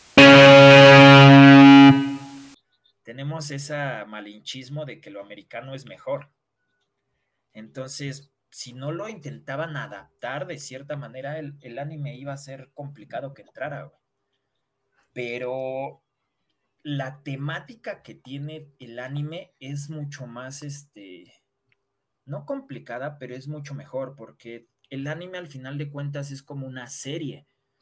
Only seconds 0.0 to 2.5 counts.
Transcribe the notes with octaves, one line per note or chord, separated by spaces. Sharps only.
C#3 C#4